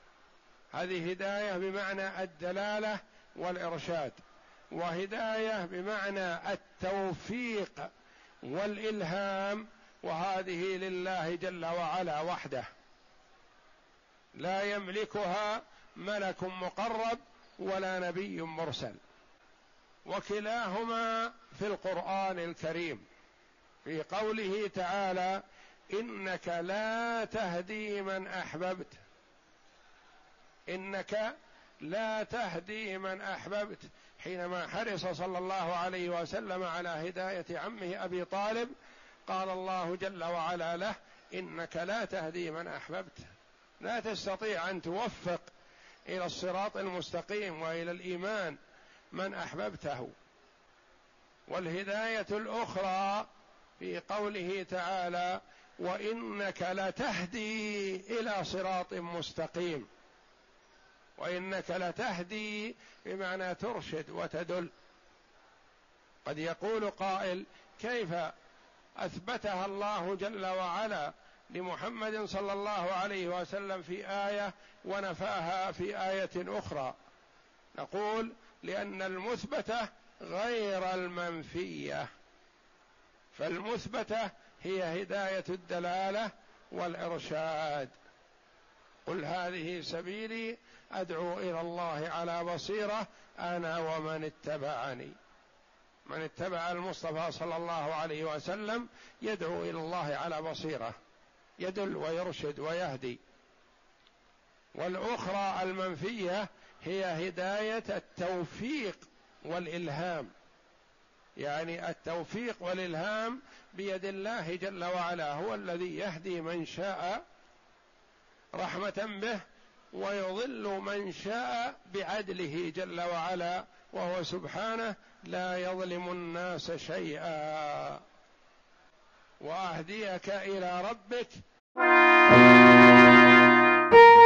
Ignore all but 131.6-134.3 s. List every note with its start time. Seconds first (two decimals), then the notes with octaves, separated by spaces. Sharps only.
131.79 B3 D#4 F4
132.29 B2
133.91 A#4